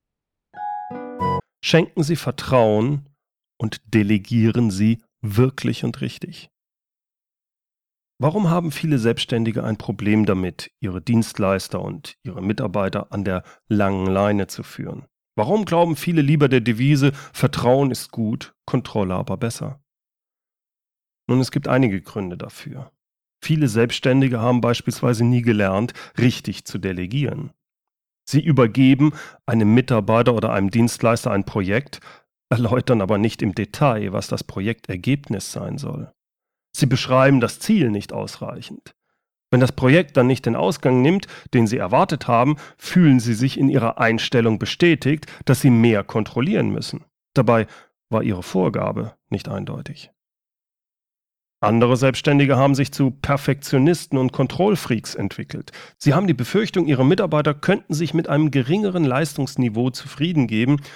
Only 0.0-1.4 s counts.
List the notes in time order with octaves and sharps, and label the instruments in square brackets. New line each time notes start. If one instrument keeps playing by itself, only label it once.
[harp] F#5 G#5
B3 D4
[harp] F#2 C#3 [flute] B5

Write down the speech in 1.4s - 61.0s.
Schenken Sie Vertrauen und delegieren Sie wirklich und richtig. Warum haben viele Selbstständige ein Problem damit, ihre Dienstleister und ihre Mitarbeiter an der langen Leine zu führen? Warum glauben viele lieber der Devise Vertrauen ist gut, Kontrolle aber besser? Nun, es gibt einige Gründe dafür. Viele Selbstständige haben beispielsweise nie gelernt, richtig zu delegieren. Sie übergeben einem Mitarbeiter oder einem Dienstleister ein Projekt, erläutern aber nicht im Detail, was das Projektergebnis sein soll. Sie beschreiben das Ziel nicht ausreichend. Wenn das Projekt dann nicht den Ausgang nimmt, den Sie erwartet haben, fühlen Sie sich in Ihrer Einstellung bestätigt, dass Sie mehr kontrollieren müssen. Dabei war Ihre Vorgabe nicht eindeutig. Andere Selbstständige haben sich zu Perfektionisten und Kontrollfreaks entwickelt. Sie haben die Befürchtung, ihre Mitarbeiter könnten sich mit einem geringeren Leistungsniveau zufrieden geben,